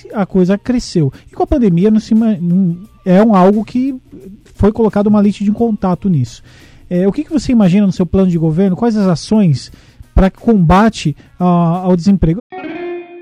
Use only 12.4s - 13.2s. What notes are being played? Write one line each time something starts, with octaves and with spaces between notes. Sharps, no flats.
F#4
C#4
D#4
E4
F4